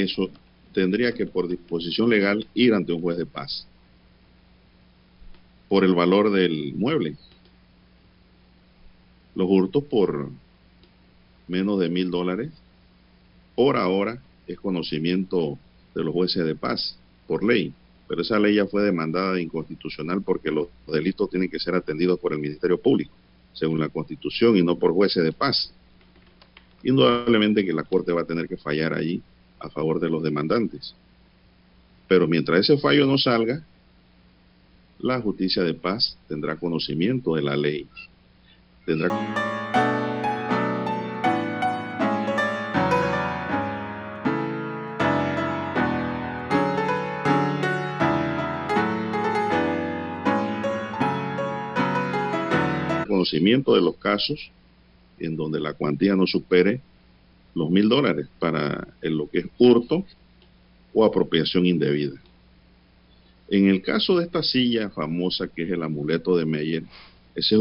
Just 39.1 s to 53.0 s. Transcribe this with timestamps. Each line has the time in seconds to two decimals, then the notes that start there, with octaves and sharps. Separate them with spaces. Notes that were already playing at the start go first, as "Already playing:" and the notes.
Already playing: A2 G#3 C#4 C#5
39.36 D5
39.74 B2 A3 D4 F#5
40.24 G#5
40.49 B2 F#3 A3 D4
40.86 A5
41.24 A2 E3 B3 D4 F#5
41.62 F#5
41.99 A2 G#3 C#4 E5
42.27 C#5
42.38 D5
42.74 E2 C#3 F#3 C#4
42.91 B4
43.02 C#5
43.13 D5
43.49 G#2 G#3 C#4
44.25 C#3 E3 A3
45.00 F#2 C#3 G#3 B3 D4 E4
45.37 E4
45.75 E2 B2 G#3 B3 D4 F#4
46.50 D3 F#3 C#4 G#4
46.77 A4
46.88 B4
47.25 D3 F#3 C#4 G#4
47.63 F#4
48.00 E2 C#3 G#3 D4 E4
48.38 E4
48.69 G#4
48.76 A2 F#3 A3 F#4
49.13 G#4
49.24 A4
49.35 G#4
49.50 F#2 E3 B3 D4
50.25 A2 G#3 C#4 B4
50.64 C#5
50.93 A5
51.00 C#3 F#3 A3 G#5
51.38 C#5
51.76 C#3 F#3 B3 B4
51.95 B4
52.13 G#4
52.33 E4
52.51 E2 D3 F#3 B3 D4 F#4
52.89 E4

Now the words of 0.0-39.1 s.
eso tendría que por disposición legal ir ante un juez de paz por el valor del mueble. Los hurtos por menos de mil dólares por ahora es conocimiento de los jueces de paz por ley, pero esa ley ya fue demandada de inconstitucional porque los delitos tienen que ser atendidos por el Ministerio Público, según la Constitución, y no por jueces de paz. Indudablemente que la Corte va a tener que fallar allí a favor de los demandantes. Pero mientras ese fallo no salga, la justicia de paz tendrá conocimiento de la ley, tendrá